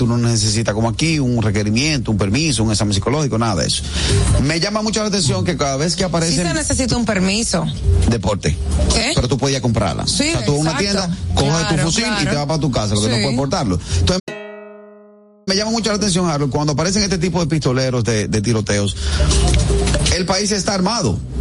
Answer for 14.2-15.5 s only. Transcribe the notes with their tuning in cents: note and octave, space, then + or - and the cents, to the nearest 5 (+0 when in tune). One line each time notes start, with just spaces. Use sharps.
G#3 +0 E5 -35 A#5 -20